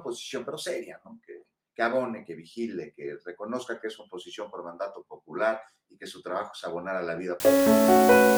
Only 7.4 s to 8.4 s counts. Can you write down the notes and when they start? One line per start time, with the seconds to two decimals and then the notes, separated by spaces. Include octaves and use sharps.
7.45 C#4
7.66 A3
7.88 F#4
8.09 B4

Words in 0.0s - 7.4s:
oposición, pero seria, ¿no? que, que abone, que vigile, que reconozca que es oposición por mandato popular y que su trabajo es abonar a la vida